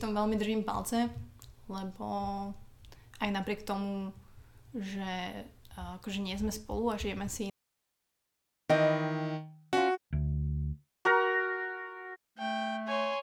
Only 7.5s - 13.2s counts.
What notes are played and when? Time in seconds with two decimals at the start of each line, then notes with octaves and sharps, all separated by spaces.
8.69 D#3 E3 D#5 G5
9.73 C#4 F4 F#4
10.13 D2
11.05 F#4 A#4 A#5
12.38 A3 G5
12.87 C#5 G#5 C6